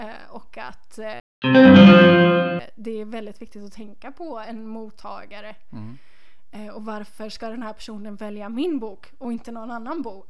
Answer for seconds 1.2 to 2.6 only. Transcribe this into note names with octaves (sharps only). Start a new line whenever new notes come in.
C3
C4
G2
F3
F3